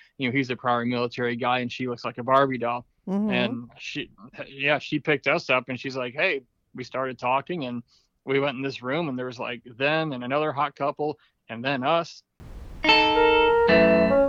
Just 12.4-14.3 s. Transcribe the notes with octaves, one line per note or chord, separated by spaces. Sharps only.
D#4 A4
A#4
F#2 E3 A3
C#4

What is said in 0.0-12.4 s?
you know he's a prior military guy and she looks like a Barbie doll. Mhm. And she, yeah, she picked us up and she's like, hey, we started talking and we went in this room and there was like them and another hot couple and then us.